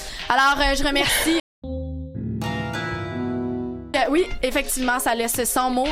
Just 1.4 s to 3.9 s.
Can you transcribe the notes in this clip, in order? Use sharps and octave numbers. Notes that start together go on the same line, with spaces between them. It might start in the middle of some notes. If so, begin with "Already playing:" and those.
D#2 C4
D#1 D2 A2 C3 F3
E3 A#4 F5
A#2 E4 B4
C#2 G2
B2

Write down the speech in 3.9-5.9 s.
euh, oui, effectivement, ça laisse sans mots.